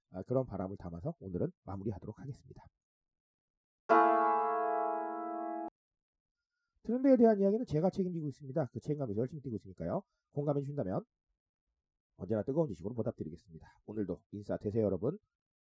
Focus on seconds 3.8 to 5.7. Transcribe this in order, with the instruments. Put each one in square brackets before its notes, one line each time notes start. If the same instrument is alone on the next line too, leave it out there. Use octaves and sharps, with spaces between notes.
[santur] A3 A#3 E4 G#4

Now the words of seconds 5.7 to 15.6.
트렌드에 대한 이야기는 제가 책임지고 있습니다. 그 책임감에서 열심히 뛰고 있으니까요. 공감해 주신다면 언제나 뜨거운 지식으로 보답드리겠습니다. 오늘도 인사 되세요 여러분.